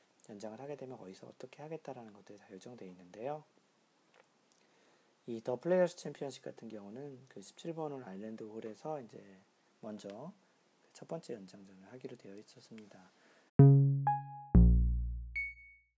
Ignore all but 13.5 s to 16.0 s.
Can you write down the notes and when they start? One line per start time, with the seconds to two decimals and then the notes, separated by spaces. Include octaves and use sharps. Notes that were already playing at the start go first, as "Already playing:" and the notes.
13.59 C#3
14.07 G#5
14.55 A#1
15.36 C#7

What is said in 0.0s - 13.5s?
연장을 하게 되면 어디서 어떻게 하겠다라는 것들이 다 결정되어 있는데요. 이 더 플레이어스 챔피언십 같은 경우는 그 17번 홀 아일랜드 홀에서 이제 먼저 그 첫 번째 연장전을 하기로 되어 있었습니다.